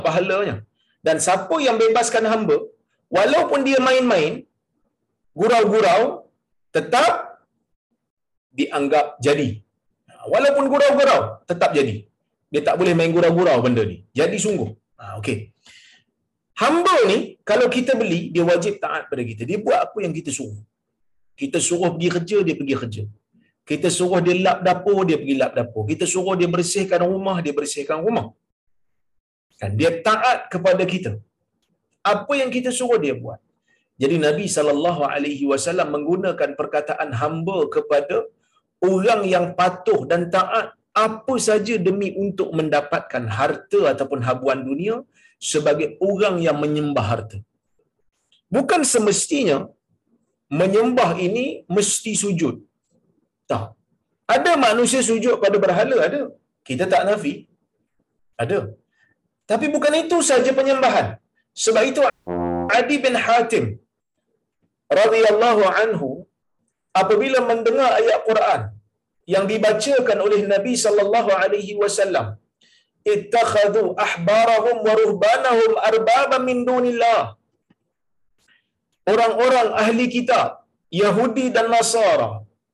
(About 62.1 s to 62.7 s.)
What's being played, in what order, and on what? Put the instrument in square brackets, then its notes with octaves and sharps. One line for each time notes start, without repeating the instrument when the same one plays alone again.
[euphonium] F2